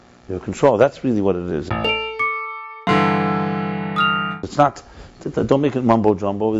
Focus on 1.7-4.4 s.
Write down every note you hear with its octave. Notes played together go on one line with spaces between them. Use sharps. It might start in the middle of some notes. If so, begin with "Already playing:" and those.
A1
A4 D7 F7
D6 C#7
G2 D3 E3 F5 C6 C7
D#6 F6 F7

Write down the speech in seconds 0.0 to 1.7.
You have control. That's really what it is.